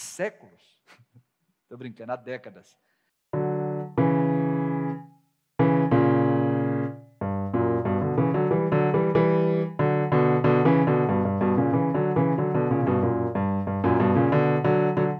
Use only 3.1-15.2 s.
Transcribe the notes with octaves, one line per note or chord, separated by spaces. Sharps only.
D3 F#3
C#3 E3
C#3 E3
A#2 C#3
G2
F#2 A#2
G2 B2
B2 D3
C#3 E3
D3 F#3
E3 G3
D3 F#3
E3 G3
E3 G3
D3 F#3
B2 D3
B2 D3
C#3 E3
B2 D3
G2 B2
G2
G2 B2
A#2 C#3
C#3 E3
D3 F#3
C#3 E3
D3 F#3
B2 D3
A#2 C#3
C#3
G2 B2
F#2 A#2
G2
G2
F#2 A#2
G2 B2
A#2 C#3
B2 D3
D3 F#3
D3 F#3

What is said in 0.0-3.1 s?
séculos. Estou brincando, há décadas.